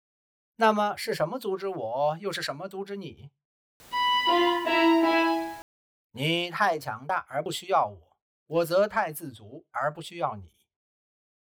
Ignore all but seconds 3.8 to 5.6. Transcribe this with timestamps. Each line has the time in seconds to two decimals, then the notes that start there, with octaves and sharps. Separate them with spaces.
3.92 B5
4.29 F4
4.66 E4 A#5
5.03 E4 G#5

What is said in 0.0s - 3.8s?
那么是什么阻止我？又是什么阻止你？